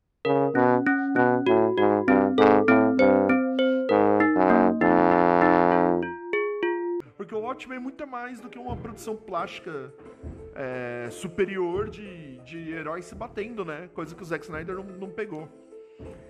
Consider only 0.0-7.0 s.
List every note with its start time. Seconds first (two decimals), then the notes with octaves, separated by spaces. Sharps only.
0.25 C#3 A#4
0.55 B2 C#4
0.86 C#4
1.16 B2 C#4
1.47 A2 F#4
1.77 G#2 F#4
2.07 G2 C4
2.38 G#2 A4
2.68 A2 C4
2.98 G2 C5
3.29 C4
3.59 C5
3.89 G#2 A#4
4.20 D#4
4.36 F#2
4.50 A#3
4.81 F2 D#4
5.12 D#4
5.42 D#4
5.72 F4
6.03 F4
6.33 G#4
6.63 F4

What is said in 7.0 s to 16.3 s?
porque o Watchmen é muito mais do que uma produção plástica é, superior de, de heróis se batendo, né? Coisa que o Zack Snyder não, não pegou.